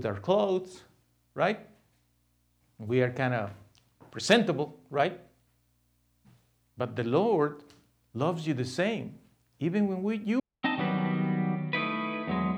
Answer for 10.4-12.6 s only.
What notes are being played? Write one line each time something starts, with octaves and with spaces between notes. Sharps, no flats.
C4 D#4 D#5 A5
D#3 F#3 G3 B3 B4
A3 D#4 E4 B4
E2 F#3 G#3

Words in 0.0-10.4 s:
our clothes, right? We are kind of presentable, right? But the Lord loves you the same even when we, you